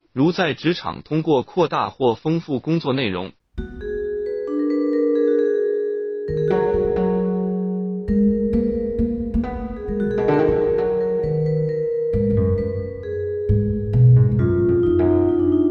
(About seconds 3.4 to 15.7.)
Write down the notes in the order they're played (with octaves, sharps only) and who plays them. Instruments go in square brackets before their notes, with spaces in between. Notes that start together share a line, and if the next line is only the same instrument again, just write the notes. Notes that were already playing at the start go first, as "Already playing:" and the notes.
[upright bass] B3 [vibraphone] F#4
[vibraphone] G#4
B4
D4
A#4
B4
A#4
G#4
F#4
G#4
[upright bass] D#3 [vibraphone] A#4
[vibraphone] G#4
[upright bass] F#3 [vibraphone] F#4
[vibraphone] G#4
[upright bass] F#3
F3
F#3
[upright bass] G#3 [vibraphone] A#4
[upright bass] A#3 [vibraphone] B4
[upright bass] A#3
A#3
B3
[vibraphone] G#4
[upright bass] G#3 [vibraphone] A#4
[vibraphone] F#4
[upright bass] A#2 [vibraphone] G#4
[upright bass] B2
D3
[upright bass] D#3 [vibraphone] A#4
[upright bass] F3
[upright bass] F#3 [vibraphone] A#4
[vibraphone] A#4
A#4
[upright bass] D#3 [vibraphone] B4
[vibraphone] B4
A#4
[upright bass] G#2 [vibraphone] B4
[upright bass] G#2
F#2
[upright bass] F#2 [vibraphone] B4
[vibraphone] G#4
[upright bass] G#2
B2
G#2
G#2
[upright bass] F#2 [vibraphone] F4
[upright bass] F2
[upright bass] F2 [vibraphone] D#4
[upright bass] F#2
[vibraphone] D#4
D4
D#4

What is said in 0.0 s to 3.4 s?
如在职场通过扩大或丰富工作内容。